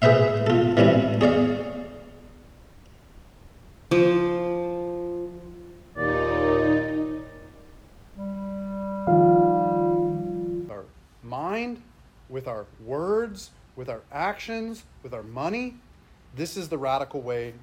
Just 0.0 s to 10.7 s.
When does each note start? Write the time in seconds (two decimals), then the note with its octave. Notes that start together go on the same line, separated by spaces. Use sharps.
0.02 G#4 B4 C5 E5 F5
0.47 F4 A4
0.77 E3 G3 C4 C#4 E4
1.21 G#4 C#5 D5 F5
3.91 F3
5.97 D#2 A#2 D#4 D5
8.15 G3
9.07 D#3 F3 F4 F5